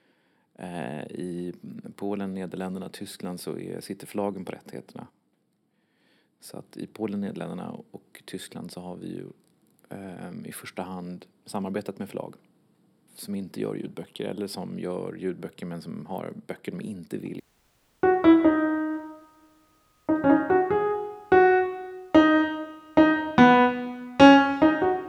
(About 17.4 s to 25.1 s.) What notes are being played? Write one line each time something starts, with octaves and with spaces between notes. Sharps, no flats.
F#4
E4
D#4
D#4
C#4
D#4
F#4
G#4
F#4
D#4
D#4
B3
C#4
D#4
F#4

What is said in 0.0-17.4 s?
Eh, I Polen, Nederländerna, Tyskland så är, sitter förlagen på rättigheterna. Så att i Polen, Nederländerna och Tyskland så har vi ju Ehm, i första hand samarbetat med förlag som inte gör ljudböcker eller som gör ljudböcker men som har böcker de inte vill